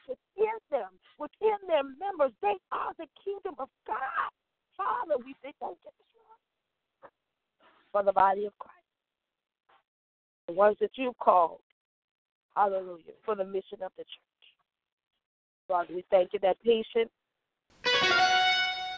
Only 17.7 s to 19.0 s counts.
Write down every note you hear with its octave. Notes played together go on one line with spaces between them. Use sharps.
B4
C#5
F#4
F5
F#5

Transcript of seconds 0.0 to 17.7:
within them, within their members. They are the kingdom of God. Father, we say thank you for the body of Christ. The ones that you've called, hallelujah, for the mission of the church. Father, we thank you that patience,